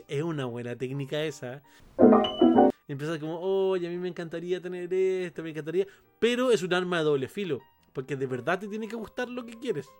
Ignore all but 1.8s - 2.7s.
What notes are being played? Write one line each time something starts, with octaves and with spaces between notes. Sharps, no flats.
A3 B3 D#4 F4 C5
G4 D#5 E5 F#5 C6 D6
F#7
B3 E4 E5 F5
G#3 A#3 C4 D4 F#4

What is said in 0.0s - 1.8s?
Es una buena técnica esa.